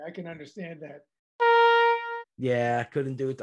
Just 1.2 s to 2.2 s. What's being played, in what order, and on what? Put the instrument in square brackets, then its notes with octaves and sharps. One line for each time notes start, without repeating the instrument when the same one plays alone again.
[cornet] A#4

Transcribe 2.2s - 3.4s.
Yeah, I couldn't do it.